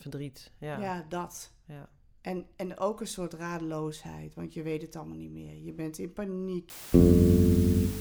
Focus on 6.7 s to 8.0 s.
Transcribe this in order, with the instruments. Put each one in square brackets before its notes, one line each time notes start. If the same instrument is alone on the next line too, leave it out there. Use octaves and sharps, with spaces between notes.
[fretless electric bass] G1 F2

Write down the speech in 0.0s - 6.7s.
verdriet. Ja. Ja, dat. Ja. En, en ook een soort radeloosheid, want je weet het allemaal niet meer. Je bent in paniek,